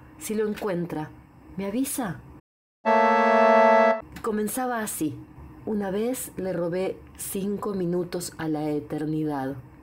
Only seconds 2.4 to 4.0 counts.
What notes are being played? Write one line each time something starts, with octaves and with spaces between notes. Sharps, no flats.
A3 A#3 C#5 E5 A5